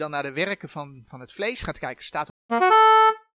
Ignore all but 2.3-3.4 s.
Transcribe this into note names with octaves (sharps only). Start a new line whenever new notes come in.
A#3
F#4
A4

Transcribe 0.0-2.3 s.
dan naar de werken van, van het vlees gaat kijken, staat